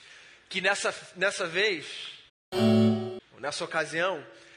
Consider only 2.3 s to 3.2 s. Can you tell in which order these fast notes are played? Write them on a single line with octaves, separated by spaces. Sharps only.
F#3 G3 A2